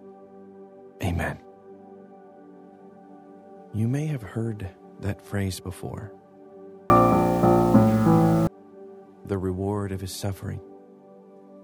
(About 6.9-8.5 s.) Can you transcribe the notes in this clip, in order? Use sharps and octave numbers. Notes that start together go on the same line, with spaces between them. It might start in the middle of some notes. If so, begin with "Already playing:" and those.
Already playing: A#1 C4 D6
A#1
A#1
A2
E3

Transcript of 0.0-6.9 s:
Amen. You may have heard that phrase before